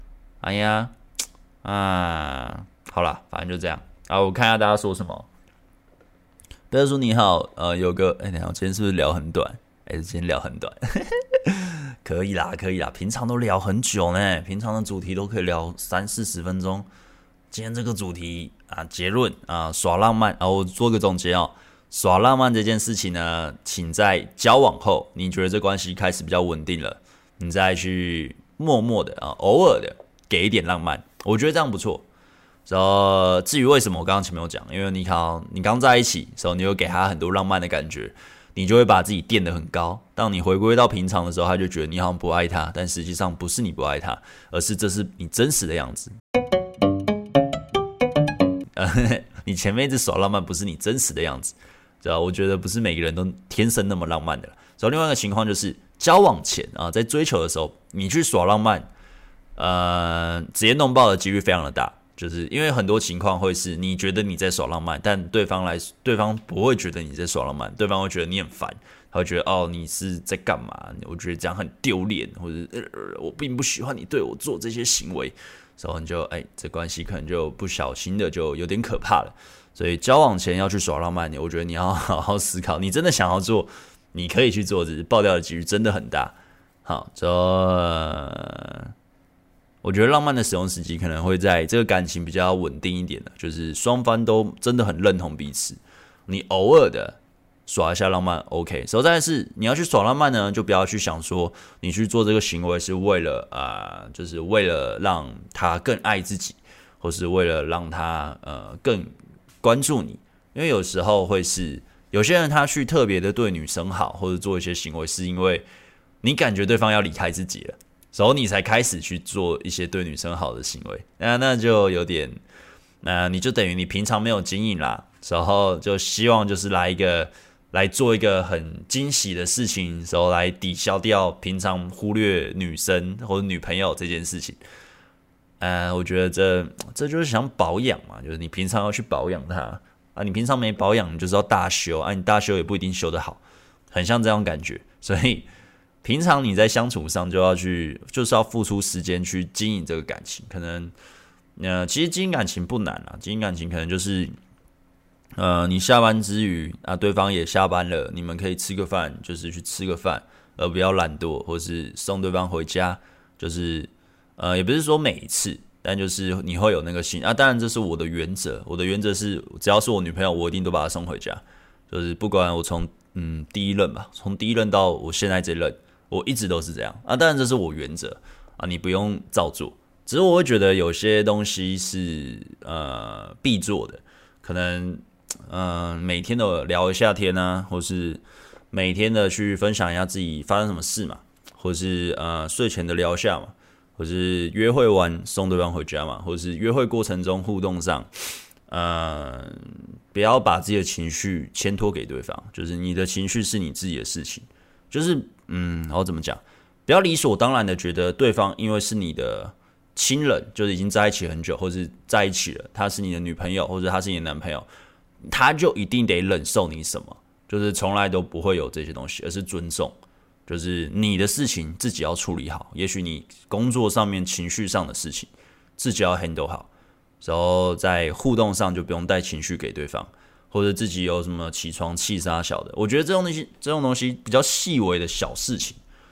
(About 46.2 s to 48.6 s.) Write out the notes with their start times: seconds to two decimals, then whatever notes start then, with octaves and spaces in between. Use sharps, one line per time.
46.35 B3
46.53 F#3
46.82 G2
47.08 G#3
47.35 C#3
47.53 E5
47.75 G4
48.01 B3
48.16 D3
48.28 G#5
48.41 F#2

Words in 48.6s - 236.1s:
呃，你前面一直耍浪漫，不是你真实的样子，知道？我觉得不是每个人都天生那么浪漫的。然后另外一个情况就是交往前啊，在追求的时候，你去耍浪漫，呃，直接弄爆的几率非常的大。就是因为很多情况会是你觉得你在耍浪漫，但对方来，对方不会觉得你在耍浪漫，对方会觉得你很烦，他会觉得哦，你是在干嘛？我觉得这样很丢脸，或者呃，我并不喜欢你对我做这些行为，所以你就哎，这关系可能就不小心的就有点可怕了。所以交往前要去耍浪漫，我觉得你要好好思考，你真的想要做，你可以去做，只是爆掉的几率真的很大。好，这。我觉得浪漫的使用时机可能会在这个感情比较稳定一点的，就是双方都真的很认同彼此。你偶尔的 耍一下浪漫，OK。实在是你要去耍浪漫呢，就不要去想说你去做这个行为是为了啊、就是为了让他更爱自己，或是为了让他呃更关注你。因为有时候会是有些人他去特别的对女生好，或者做一些行为，是因为你感觉对方要离开自己了。然后你才开始去做一些对女生好的行为，那那就有点，那你就等于你平常没有经营啦，然后就希望就是来一个来做一个很惊喜的事情，时候来抵消掉平常忽略女生或者女朋友这件事情。呃，我觉得这这就是想保养嘛，就是你平常要去保养它啊，你平常没保养，你就是要大修啊，你大修也不一定修得好，很像这样感觉，所以。平常你在相处上就要去，就是要付出时间去经营这个感情。可能，呃，其实经营感情不难啊，经营感情可能就是，呃，你下班之余啊，对方也下班了，你们可以吃个饭，就是去吃个饭，而不要懒惰，或是送对方回家，就是，呃，也不是说每一次，但就是你会有那个心啊。当然，这是我的原则，我的原则是，只要是我女朋友，我一定都把她送回家，就是不管我从嗯第一任吧，从第一任到我现在这任。我一直都是这样啊，当然这是我原则啊，你不用照做。只是我会觉得有些东西是呃必做的，可能嗯、每天都聊一下天啊，或是每天的去分享一下自己发生什么事嘛，或是呃睡前的聊一下嘛，或是约会完送对方回家嘛，或是约会过程中互动上，呃不要把自己的情绪牵拖给对方，就是你的情绪是你自己的事情。就是，嗯，然后怎么讲？不要理所当然的觉得对方因为是你的亲人，就是已经在一起很久，或是在一起了，他是你的女朋友，或者他是你的男朋友，他就一定得忍受你什么？就是从来都不会有这些东西，而是尊重。就是你的事情自己要处理好，也许你工作上面情绪上的事情 自己要 handle 好，然后在互动上就不用带情绪给对方。或者自己有什么起床气杀小的，我觉得这种东西，这种东西比较细微的小事情，